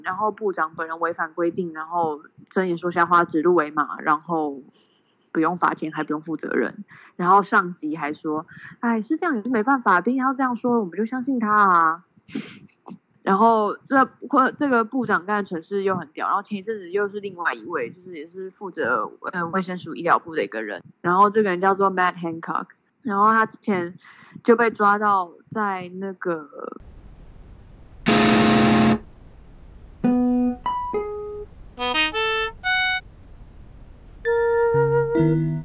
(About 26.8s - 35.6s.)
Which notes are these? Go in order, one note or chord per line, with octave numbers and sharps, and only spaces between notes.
A3 D#4 F4 G#4 A4
B3
B5
G#4
B3
D#4
A4
F#5
A#4 A6
C#3
D#3 B3 E4